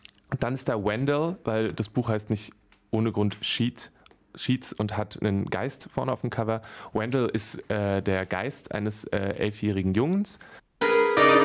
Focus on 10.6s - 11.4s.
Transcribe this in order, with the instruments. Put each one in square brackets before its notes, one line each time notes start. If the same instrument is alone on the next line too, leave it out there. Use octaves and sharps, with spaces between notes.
[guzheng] G#4 A#4 B4
[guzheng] C#3 [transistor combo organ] D#4 D5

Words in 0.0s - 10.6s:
dann ist da Wendell, weil das Buch heißt nicht ohne Grund Sheet, Sheets und hat einen Geist vorne auf dem Cover. Wendell ist äh, der Geist eines äh, elfjährigen Jungens,